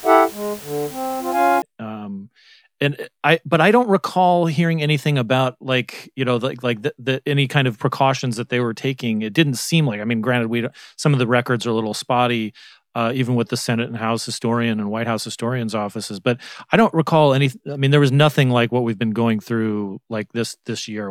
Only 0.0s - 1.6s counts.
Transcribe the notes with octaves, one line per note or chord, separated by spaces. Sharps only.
E4 G4 A4 E5 F#5
G#3
D3
C4
C4 F4
C#4 F4 F5 G#5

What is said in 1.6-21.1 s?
um, and I, but I don't recall hearing anything about like you know like like the, the, any kind of precautions that they were taking. It didn't seem like. I mean, granted, we some of the records are a little spotty, uh, even with the Senate and House historian and White House historians' offices. But I don't recall any. I mean, there was nothing like what we've been going through like this this year